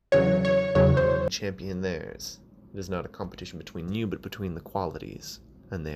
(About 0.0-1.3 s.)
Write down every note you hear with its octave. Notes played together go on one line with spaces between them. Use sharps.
E2 C#3 F#3 C#5
C#5
E2 C#3 F#3 C#5
C5